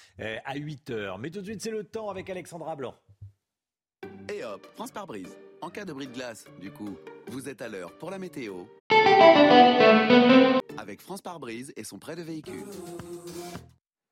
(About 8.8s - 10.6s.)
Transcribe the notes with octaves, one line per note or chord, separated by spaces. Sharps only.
A4
G4
E4
D4
B3
A3
B3
C4